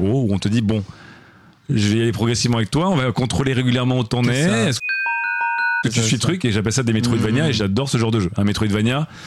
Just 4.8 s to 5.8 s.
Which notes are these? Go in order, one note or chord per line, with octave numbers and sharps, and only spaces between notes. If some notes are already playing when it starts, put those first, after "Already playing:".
Already playing: D#7
G6
A#5
F#6
A#5
F#6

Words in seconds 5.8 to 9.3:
que tu suis truc, et j'appelle ça des Metroidvania, et j'adore ce genre de jeu. Un Metroidvania,